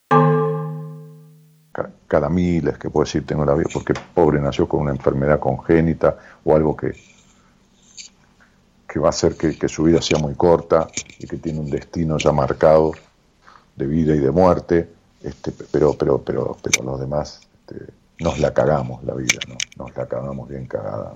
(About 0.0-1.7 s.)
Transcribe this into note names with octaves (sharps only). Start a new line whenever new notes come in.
D#3 B3 A4 G#5 C6 D6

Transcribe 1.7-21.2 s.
cada miles que puede decir tengo la vida, porque pobre nació con una enfermedad congénita o algo que, que va a hacer que, su vida sea muy corta y que tiene un destino ya marcado de vida y de muerte, este, pero, pero, pero, pero los demás este, nos la cagamos la vida, ¿no? nos la cagamos bien cagada.